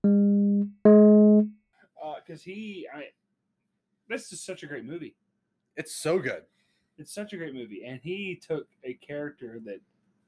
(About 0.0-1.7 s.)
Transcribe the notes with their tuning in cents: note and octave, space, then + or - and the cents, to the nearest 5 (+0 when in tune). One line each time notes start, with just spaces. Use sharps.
G#3 -45
G#3 +25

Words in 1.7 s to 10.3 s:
Uh, because he, I. This is such a great movie. it's so good. It's such a great movie, and he took a character that,